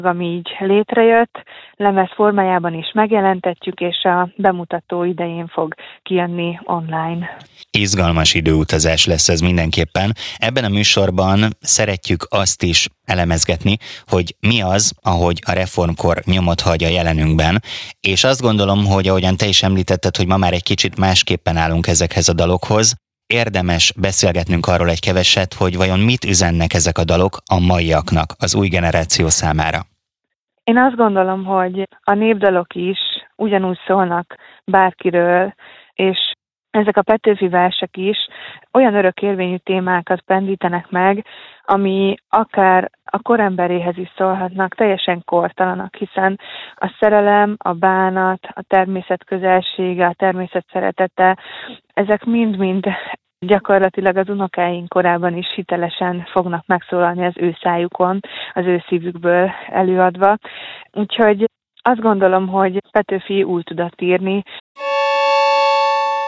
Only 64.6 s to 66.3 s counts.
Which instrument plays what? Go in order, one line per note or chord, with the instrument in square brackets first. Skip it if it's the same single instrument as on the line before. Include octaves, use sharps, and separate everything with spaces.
[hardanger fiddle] C#5 A5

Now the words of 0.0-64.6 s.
ami így létrejött, lemez formájában is megjelentetjük, és a bemutató idején fog kijönni online. Izgalmas időutazás lesz ez mindenképpen. Ebben a műsorban szeretjük azt is elemezgetni, hogy mi az, ahogy a reformkor nyomot hagy a jelenünkben, és azt gondolom, hogy ahogyan te is említetted, hogy ma már egy kicsit másképpen állunk ezekhez a dalokhoz, érdemes beszélgetnünk arról egy keveset, hogy vajon mit üzennek ezek a dalok a maiaknak, az új generáció számára. Én azt gondolom, hogy a népdalok is ugyanúgy szólnak bárkiről, és ezek a Petőfi versek is olyan örökérvényű témákat pendítenek meg, ami akár a koremberéhez is szólhatnak, teljesen kortalanak, hiszen a szerelem, a bánat, a természet közelsége, a természet szeretete, ezek mind-mind gyakorlatilag az unokáink korában is hitelesen fognak megszólalni az ő szájukon, az ő szívükből előadva. Úgyhogy azt gondolom, hogy Petőfi úgy tudott írni,